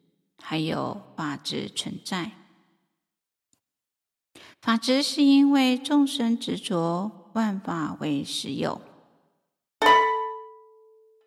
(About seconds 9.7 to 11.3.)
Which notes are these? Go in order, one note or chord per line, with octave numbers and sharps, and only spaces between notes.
A4 B5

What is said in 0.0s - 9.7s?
还有法执存在。法执是因为众生执着万法为实有。